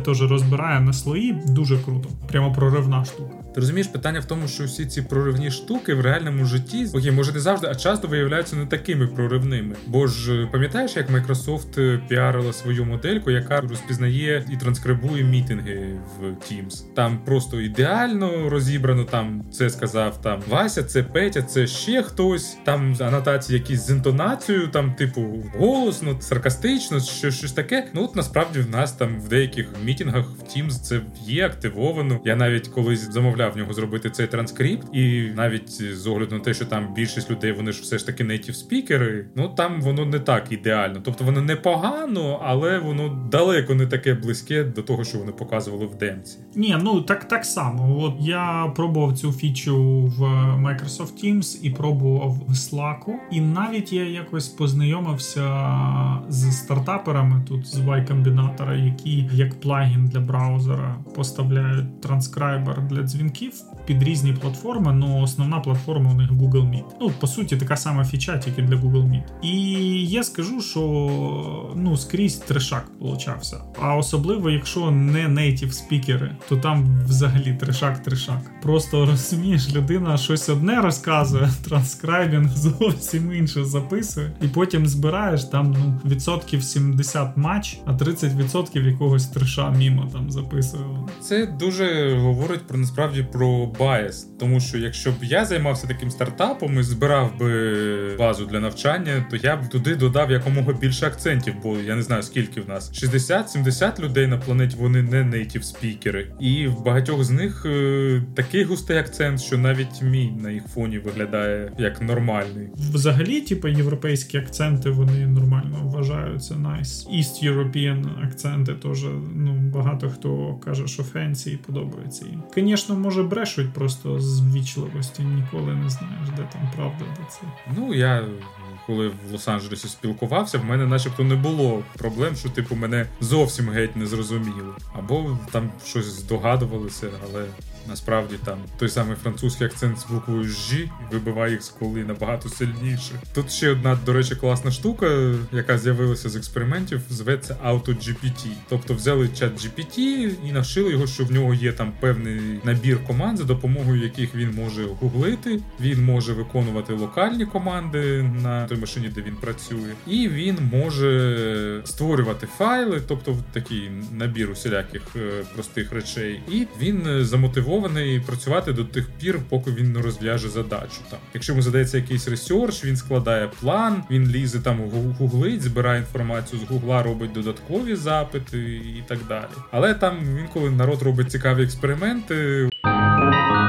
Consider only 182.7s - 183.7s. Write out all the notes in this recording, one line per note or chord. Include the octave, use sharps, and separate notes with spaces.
F#7
G1 G#2 G5 A#5 D#6 G6
F2 C#3 D#7
A#5 B5 A#6
G#2 D6 F#6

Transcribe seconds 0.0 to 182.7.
теж розбирає на слої. Дуже круто, прямо проривна штука. Ти розумієш, питання в тому, що всі ці проривні штуки в реальному житті, окей, може не завжди, а часто виявляються не такими проривними. Бо ж пам'ятаєш, як Microsoft е, піарила свою модельку, яка розпізнає і транскрибує мітинги в Teams. Там просто ідеально розібрано. Там це сказав там Вася, це Петя, це ще хтось. Там анотації якісь з інтонацією, там, типу, голосно, саркастично, що щось таке. Ну от насправді в нас там в деяких мітингах в Teams це є активовано. Я навіть колись замовляв в нього зробити цей транскрипт, і навіть з огляду на те, що там більшість людей вони ж все ж таки нейтів спікери. Ну там воно не так ідеально. Тобто воно непогано, але воно далеко не таке близьке до того, що вони показували в демці. Ні, ну так так само. От я пробував цю фічу в Microsoft Teams і пробував в Slack. І навіть я якось познайомився з стартаперами тут з Y Combinator, які як плагін для браузера поставляють транскрайбер для дзвінків під різні платформи. Ну основна платформа у них Google Meet. Ну по суті, така сама фіча, тільки для Google Meet. І я скажу, що ну скрізь трешак получався. А особливо, якщо не native спікери, то там взагалі трешак-трешак. Просто розумієш, людина щось одне розказує, транскрайбінг зовсім інше записує, і потім збираєш там ну, відсотків 70 match, а 30% якогось треша мімо там записує. Це дуже говорить про насправді про bias, тому що якщо б я займався таким стартапом і збирав би базу для навчання, то я б туди додав якомога більше акцентів, бо я не знаю скільки в нас 60-70 людей на планеті. Вони не native спікери, і в багатьох з них е, такий густий акцент, що навіть мій на їх фоні виглядає як нормальний. Взагалі, типу, європейські акценти вони нормально вважаються. Nice. East European акценти теж ну багато хто каже, що фенсі і подобається їм. Звісно, може брешуть просто з вічливості, ніколи не знаєш, де там правда, де це. Ну я коли в Лос-Анджелесі спілкувався, в мене начебто не було проблем, що типу мене зовсім геть не зрозуміло. Або там щось здогадувалися, але насправді там той самий французький акцент з буквою «Ж» вибиває їх з коли набагато сильніше. Тут ще одна, до речі, класна штука, яка з'явилася з експериментів, зветься AutoGPT. Тобто взяли чат GPT і навчили його, що в нього є там певний набір команд, за допомогою яких він може гуглити, він може виконувати локальні команди на той машині, де він працює, і він може створювати файли, тобто такий набір усіляких е, простих речей, і він е, замотивований працювати до тих пір, поки він не розв'яже задачу. Там, якщо йому задається якийсь research, він складає план, він лізе там гуглить, збирає інформацію з гугла, робить додаткові запити і так далі. Але там інколи народ робить цікаві експерименти.